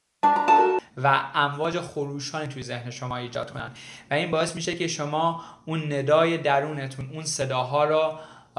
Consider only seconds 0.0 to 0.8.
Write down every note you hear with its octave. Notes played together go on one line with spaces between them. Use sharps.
D4 A5
A#5
A4 A5
F#4 A#4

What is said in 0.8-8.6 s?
و امواج خروشان توی ذهن شما ایجاد کنن. و این باعث میشه که شما اون ندای درونتون اون صداها را